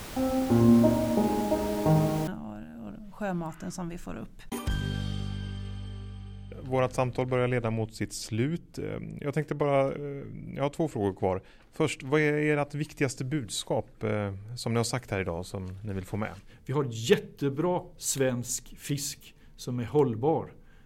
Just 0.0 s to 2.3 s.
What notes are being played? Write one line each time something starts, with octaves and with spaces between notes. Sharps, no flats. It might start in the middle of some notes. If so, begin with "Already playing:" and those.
C4
A#2
D#4
G#3
D#4
D#3